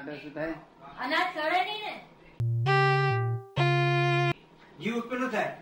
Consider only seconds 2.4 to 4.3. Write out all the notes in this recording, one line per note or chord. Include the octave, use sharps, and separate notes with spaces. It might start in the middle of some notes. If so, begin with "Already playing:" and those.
Already playing: A#2
C#3 G4
A#2
C#3 F4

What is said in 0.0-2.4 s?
શું થાય? અનાજ સડે નહીં ને.